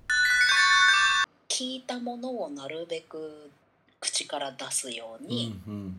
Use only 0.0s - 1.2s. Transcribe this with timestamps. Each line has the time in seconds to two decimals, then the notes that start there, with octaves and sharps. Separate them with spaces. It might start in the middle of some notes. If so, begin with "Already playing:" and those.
0.10 F#6 A6
0.25 B6
0.30 F#6
0.41 C#7
0.49 C#6 G6
0.57 A6
0.73 F#6
0.88 G6
0.94 D6
1.04 G6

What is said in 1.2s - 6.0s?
聞いたものをなるべく口から出すようにうんうん。